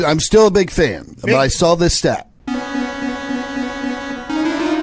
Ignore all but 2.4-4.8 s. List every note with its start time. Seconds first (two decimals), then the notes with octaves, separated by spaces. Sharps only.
2.47 B3 C#4
4.30 C#4 D#4
4.45 D4 E4
4.60 D#4 F4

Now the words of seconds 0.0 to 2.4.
I'm, I'm still a big fan, but I saw this stat.